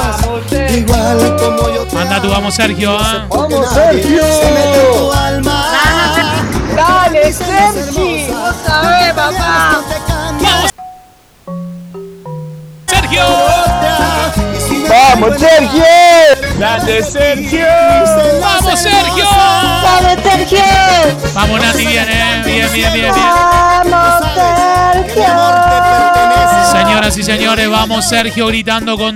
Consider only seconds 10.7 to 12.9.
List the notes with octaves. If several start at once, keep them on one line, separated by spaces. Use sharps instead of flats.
F#5
F3
G4
D#3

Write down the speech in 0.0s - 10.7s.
igual como yo te Anda tú, vamos, Sergio. ¿ah? ¡Vamos, Sergio! Se mete en tu alma. Dale, Sergi. Otra vez, papá. ¡Vamos,